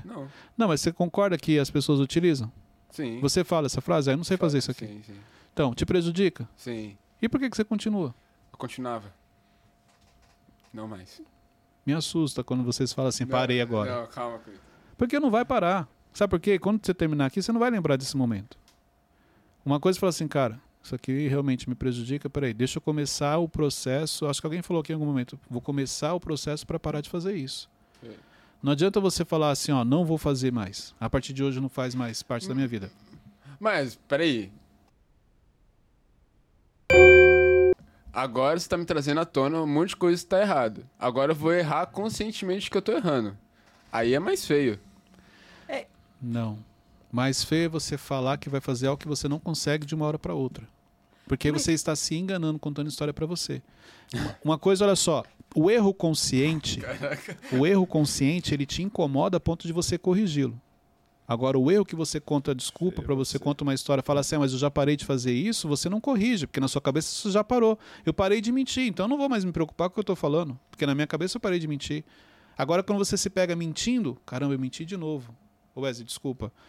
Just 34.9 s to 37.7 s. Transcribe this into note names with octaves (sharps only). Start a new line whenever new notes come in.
E2 F#4 C5 D7